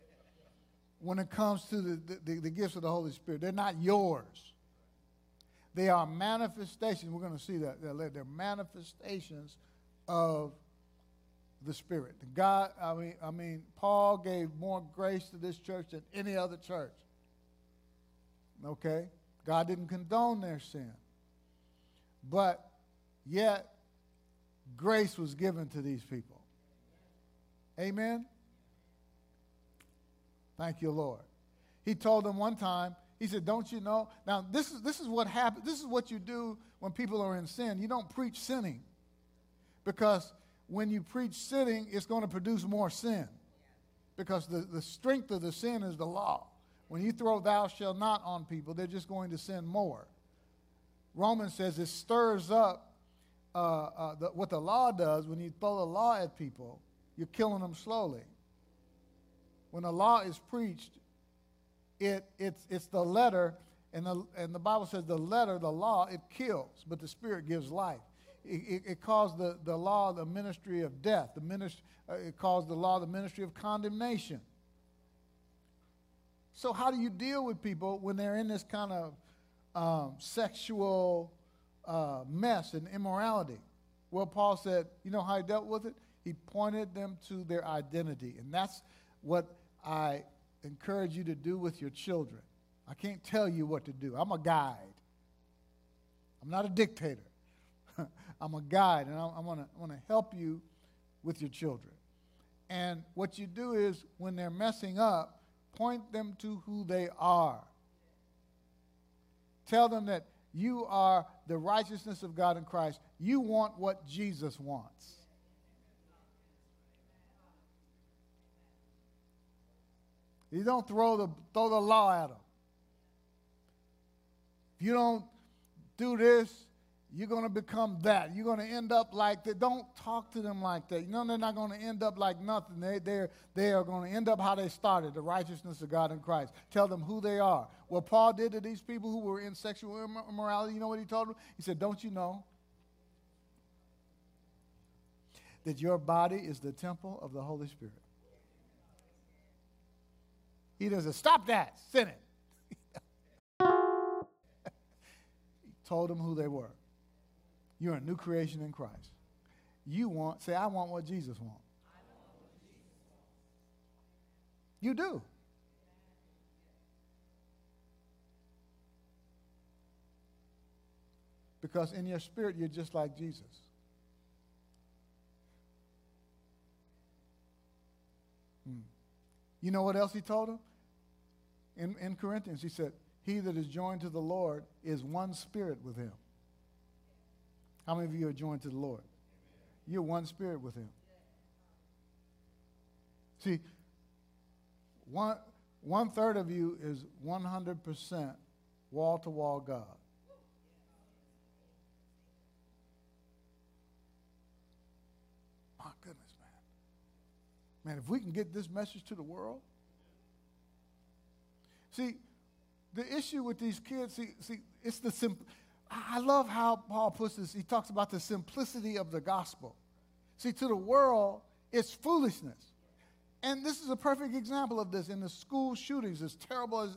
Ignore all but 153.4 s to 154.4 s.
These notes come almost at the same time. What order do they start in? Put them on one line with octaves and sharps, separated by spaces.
F#4 F4 G#4